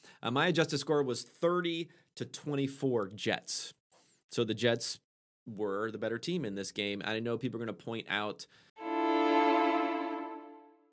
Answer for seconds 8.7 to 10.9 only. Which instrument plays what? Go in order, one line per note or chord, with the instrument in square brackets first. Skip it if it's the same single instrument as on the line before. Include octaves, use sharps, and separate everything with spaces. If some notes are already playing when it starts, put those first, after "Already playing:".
[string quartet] D4 E4 F4 A4